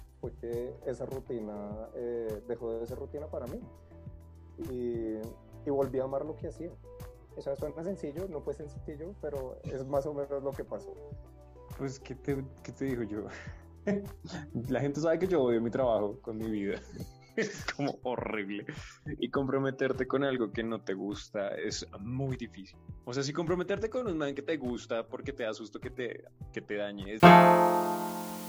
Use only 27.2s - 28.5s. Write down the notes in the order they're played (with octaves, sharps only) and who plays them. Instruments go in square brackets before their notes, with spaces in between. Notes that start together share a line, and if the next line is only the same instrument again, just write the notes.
[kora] F3 A3 D#4 G#4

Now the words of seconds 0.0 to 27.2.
fue que esa rutina eh, dejó de ser rutina para mí. Y, volví a amar lo que hacía. O sea, suena sencillo, no fue sencillo, pero es más o menos lo que pasó. Pues, ¿qué te, qué te digo yo? La gente sabe que yo odio mi trabajo con mi vida. es como horrible. Y comprometerte con algo que no te gusta es muy difícil. O sea, si comprometerte con un man que te gusta porque te da susto que te, que te dañe es